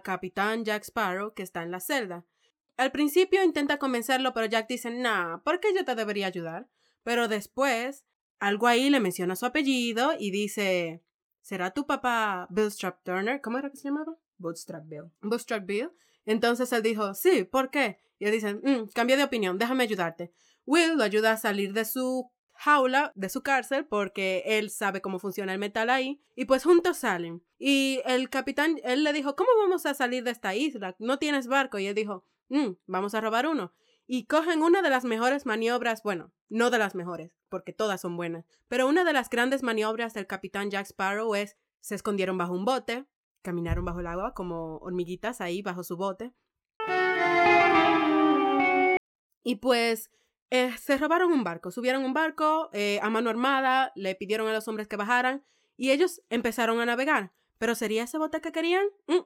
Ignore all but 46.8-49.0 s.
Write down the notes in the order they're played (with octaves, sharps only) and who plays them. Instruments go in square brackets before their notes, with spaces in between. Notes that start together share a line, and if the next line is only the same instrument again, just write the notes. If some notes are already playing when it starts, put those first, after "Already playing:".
Already playing: [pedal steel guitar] A4
[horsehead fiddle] F#4
F4
[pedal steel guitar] G#4
G4
[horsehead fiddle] E4 [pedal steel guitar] G4
[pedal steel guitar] G#4
G4
[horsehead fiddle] D#4
C#4
[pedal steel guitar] F#4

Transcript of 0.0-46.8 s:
capitán Jack Sparrow que está en la celda. Al principio intenta convencerlo, pero Jack dice, nah, ¿por qué yo te debería ayudar? Pero después algo ahí le menciona su apellido y dice, ¿será tu papá Strap Turner? ¿Cómo era que se llamaba? Bootstrap Bill. Bootstrap Bill. Entonces él dijo, sí, ¿por qué? Y él dice, mm, cambia de opinión, déjame ayudarte. Will lo ayuda a salir de su jaula, de su cárcel, porque él sabe cómo funciona el metal ahí, y pues juntos salen. Y el capitán, él le dijo, ¿cómo vamos a salir de esta isla? No tienes barco. Y él dijo, mm, vamos a robar uno y cogen una de las mejores maniobras, bueno, no de las mejores, porque todas son buenas, pero una de las grandes maniobras del capitán Jack Sparrow es se escondieron bajo un bote, caminaron bajo el agua como hormiguitas ahí bajo su bote,